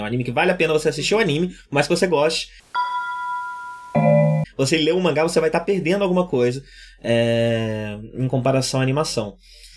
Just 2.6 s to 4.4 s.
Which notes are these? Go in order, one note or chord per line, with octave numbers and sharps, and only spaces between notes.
B5 F6
D#3 D5 F5